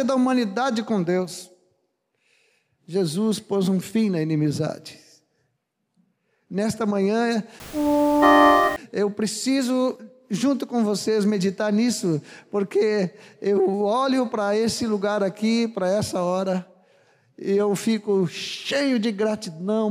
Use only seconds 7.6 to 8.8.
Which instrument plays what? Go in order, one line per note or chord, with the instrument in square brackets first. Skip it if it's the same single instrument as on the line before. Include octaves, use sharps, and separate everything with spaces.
[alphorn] D4
[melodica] F4 G4 D#5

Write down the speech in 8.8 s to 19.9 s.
eu preciso, junto com vocês, meditar nisso, porque eu olho para esse lugar aqui, para essa hora, e eu fico cheio de gratidão